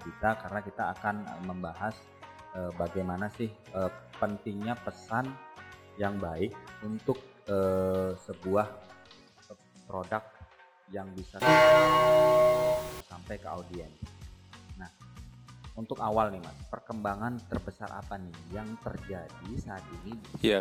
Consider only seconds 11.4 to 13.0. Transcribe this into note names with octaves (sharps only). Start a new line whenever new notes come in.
B2 D#3